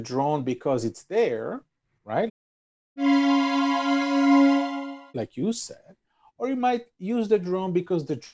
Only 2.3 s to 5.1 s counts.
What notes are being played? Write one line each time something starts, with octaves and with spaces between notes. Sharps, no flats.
C#4 F5 B5 C6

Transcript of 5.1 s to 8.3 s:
Like you said, or you might use the drone because the